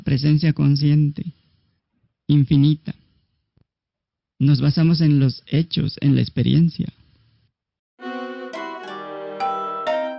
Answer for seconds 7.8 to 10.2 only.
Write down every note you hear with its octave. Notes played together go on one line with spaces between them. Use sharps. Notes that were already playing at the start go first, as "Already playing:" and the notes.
B3 C4 F#4
G3 E4 F#4 C6
D#3 G3 D5 G#5
B4 E5 G5
C4 D#4 E4 D#5 F5 G5 A#5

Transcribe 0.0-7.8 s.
presencia consciente, infinita. Nos basamos en los hechos, en la experiencia.